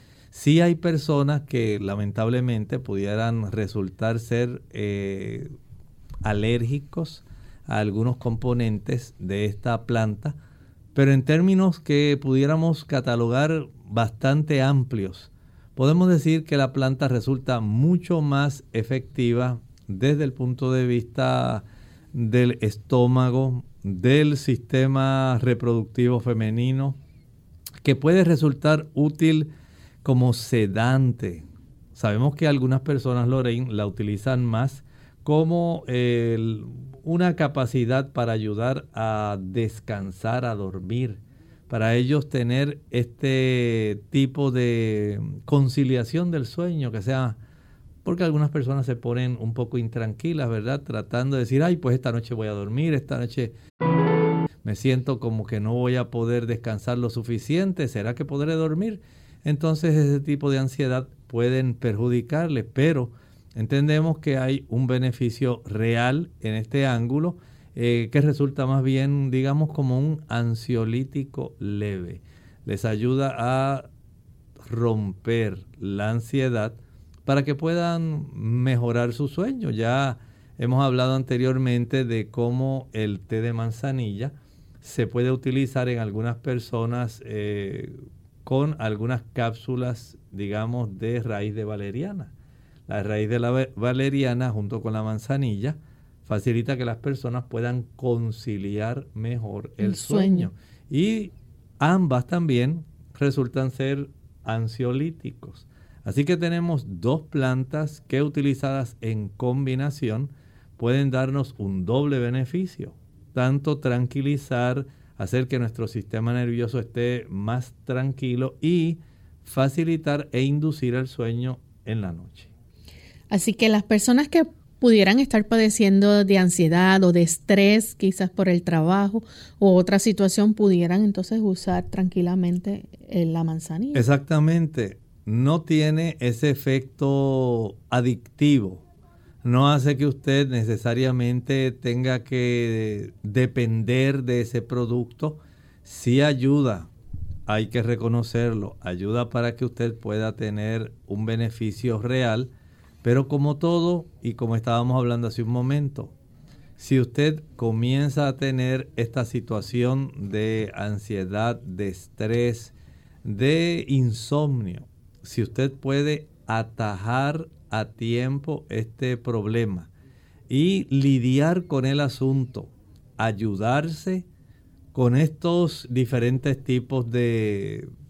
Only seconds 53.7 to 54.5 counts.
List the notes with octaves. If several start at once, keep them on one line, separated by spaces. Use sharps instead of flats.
E2 C#3 E3 B4
G#4
A4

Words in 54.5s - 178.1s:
me siento como que no voy a poder descansar lo suficiente, ¿será que podré dormir? entonces ese tipo de ansiedad pueden perjudicarle, pero entendemos que hay un beneficio real en este ángulo eh, que resulta más bien, digamos, como un ansiolítico leve. Les ayuda a romper la ansiedad para que puedan mejorar su sueño. Ya hemos hablado anteriormente de cómo el té de manzanilla se puede utilizar en algunas personas eh, con algunas cápsulas, digamos, de raíz de valeriana. La raíz de la valeriana junto con la manzanilla facilita que las personas puedan conciliar mejor el, sueño. Y ambas también resultan ser ansiolíticos. Así que tenemos dos plantas que utilizadas en combinación pueden darnos un doble beneficio, tanto tranquilizar hacer que nuestro sistema nervioso esté más tranquilo y facilitar e inducir el sueño en la noche. Así que las personas que pudieran estar padeciendo de ansiedad o de estrés, quizás por el trabajo o otra situación, pudieran entonces usar tranquilamente eh, la manzanilla. Exactamente. No tiene ese efecto adictivo no hace que usted necesariamente tenga que depender de ese producto. Sí ayuda, hay que reconocerlo, ayuda para que usted pueda tener un beneficio real, pero como todo, y como estábamos hablando hace un momento, si usted comienza a tener esta situación de ansiedad, de estrés, de insomnio, si usted puede atajar a tiempo este problema y lidiar con el asunto, ayudarse con estos diferentes tipos de